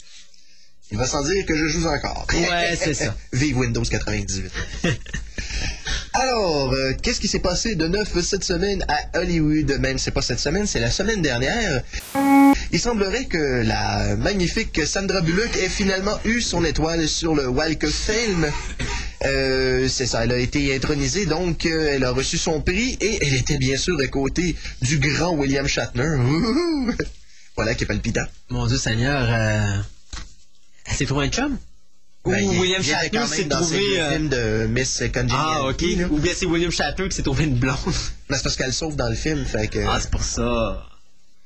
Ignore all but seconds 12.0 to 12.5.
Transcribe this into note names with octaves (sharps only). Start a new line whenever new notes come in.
C#4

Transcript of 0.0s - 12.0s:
Il va sans dire que je joue encore. Ouais, c'est ça. Vive Windows 98. Alors, euh, qu'est-ce qui s'est passé de neuf cette semaine à Hollywood? Même, c'est pas cette semaine, c'est la semaine dernière.